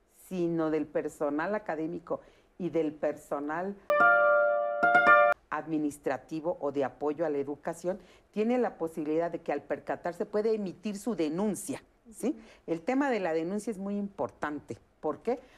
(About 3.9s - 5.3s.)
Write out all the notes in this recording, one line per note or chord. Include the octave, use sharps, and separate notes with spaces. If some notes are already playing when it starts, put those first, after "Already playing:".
Already playing: D5
F5
F5
F5
D5